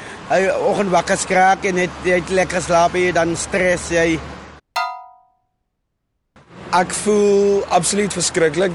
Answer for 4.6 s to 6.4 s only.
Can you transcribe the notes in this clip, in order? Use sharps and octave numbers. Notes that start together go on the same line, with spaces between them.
F5 F#5 A#5 B5 D#6 F6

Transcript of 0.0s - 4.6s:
hy oggend wakker skraak en net jy het lekker slaap en dan stres jy.